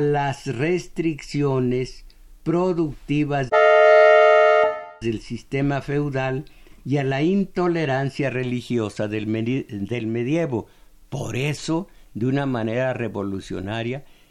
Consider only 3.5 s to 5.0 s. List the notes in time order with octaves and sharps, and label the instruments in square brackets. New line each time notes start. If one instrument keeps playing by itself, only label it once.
[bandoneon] A4 D#5 F5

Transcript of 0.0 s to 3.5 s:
las restricciones productivas